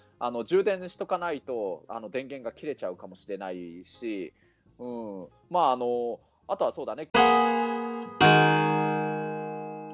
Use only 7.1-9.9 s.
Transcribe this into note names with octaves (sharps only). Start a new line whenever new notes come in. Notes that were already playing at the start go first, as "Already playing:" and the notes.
A#3 G#4 B4 C5 F#5
D#3 G#3 F#4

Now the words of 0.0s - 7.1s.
あの充電しとかないとあの電源が切れちゃうかもしれないし、うん、まああのあとはそうだね。